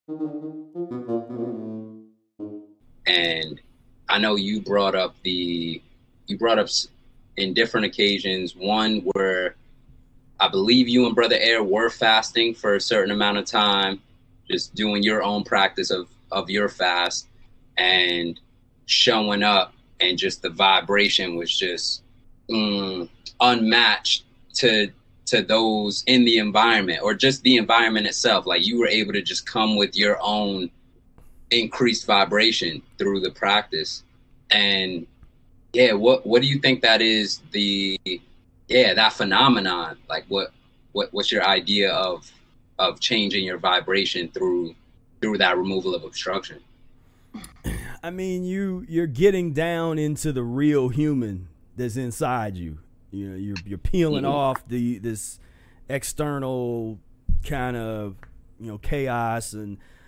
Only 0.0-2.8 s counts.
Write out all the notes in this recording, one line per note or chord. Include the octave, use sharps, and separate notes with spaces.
D#3
D#3
D3
D#3
F3
B2
A#2
B2
A#2
B2
A2
G#2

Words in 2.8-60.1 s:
And I know you brought up the you brought up in different occasions one where I believe you and Brother Air were fasting for a certain amount of time, just doing your own practice of of your fast and showing up and just the vibration was just mm, unmatched to to those in the environment or just the environment itself. Like you were able to just come with your own increased vibration through the practice. And yeah what what do you think that is the yeah that phenomenon? Like what what what's your idea of of changing your vibration through through that removal of obstruction? I mean, you you're getting down into the real human that's inside you. You know, you're you're peeling off the this external kind of you know chaos and